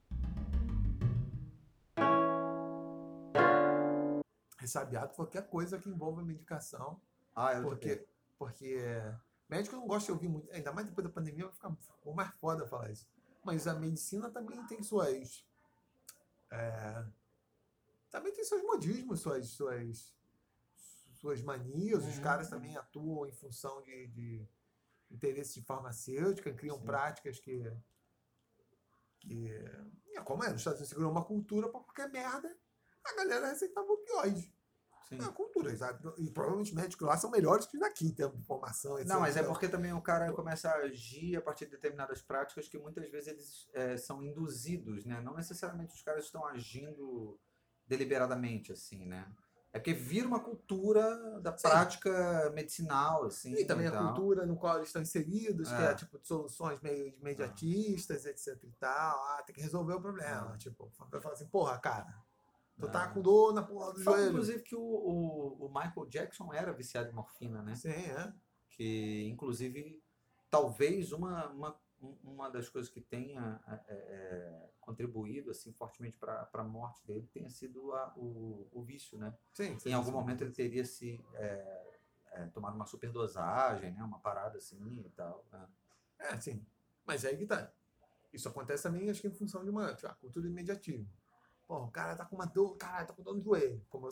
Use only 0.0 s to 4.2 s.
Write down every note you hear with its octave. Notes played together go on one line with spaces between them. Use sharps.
B1
F3
C#2
A#3
G1
C#4
B2
B2
D#3
E3 C#4
D3 B3 C#4 F4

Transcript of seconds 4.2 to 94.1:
ressabiado qualquer coisa que envolva medicação. Ah, eu Porque, porque médico não gosta de ouvir muito, ainda mais depois da pandemia, vai ficar mais foda falar isso. Mas a medicina também tem suas. é, também tem seus modismos, suas, suas, suas manias. Os Uhum. caras também atuam em função de, de interesse de farmacêutica, criam Sim. práticas que. que é como é, nos Estados Unidos criou uma cultura para qualquer merda, a galera receitava opioide. Sim. É cultura, sabe? E provavelmente médicos lá são melhores que daqui, em termos de formação, etc. Não, mas é porque também o cara começa a agir a partir de determinadas práticas que muitas vezes eles é, são induzidos, né? Não necessariamente os caras estão agindo deliberadamente, assim, né? É porque vira uma cultura da Sim. prática medicinal, assim. E também a tal. cultura no qual eles estão inseridos, que É. é tipo de soluções meio imediatistas, etc e tal. Ah, tem que resolver o problema. É. Tipo, vai falar assim, porra, cara, tu É. tá com dor na porra do Fala, joelho. inclusive, que o, o, o Michael Jackson era viciado em morfina, né? Sim, é. que inclusive talvez uma, uma, uma das coisas que tenha é, é, contribuído assim fortemente para a morte dele tenha sido a, o, o vício, né? Sim, sim, Em algum sim. momento ele teria se é, é, tomado uma superdosagem, né? Uma parada assim e tal. né? É, sim. Mas aí que tá. Isso acontece também, acho que em função de uma tipo, cultura imediatismo. Porra, o cara tá com uma dor, cara, tá com dor no joelho, como eu